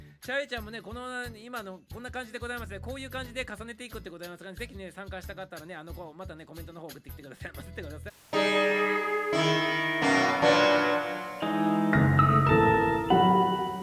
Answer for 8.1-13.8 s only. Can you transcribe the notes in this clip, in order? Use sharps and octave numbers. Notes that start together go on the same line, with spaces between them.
G3 D#4 G#4
D#3 E4
F#2 B2 A#3 F5
A#2 F#3 D4 B4
E3 G#3 D#4
F#1 A#6
A3 D#6 E6
A1 A4 A#4 A5 E7
F#3 G4 F#5 B5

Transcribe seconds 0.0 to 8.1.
チャーリーちゃんもね、この今のこんな感じでございますね。こういう感じで重ねていくってございますから、ね、ぜひね、参加したかったらね、あの子、またね、コメントの方送ってきてくださいませってことですね。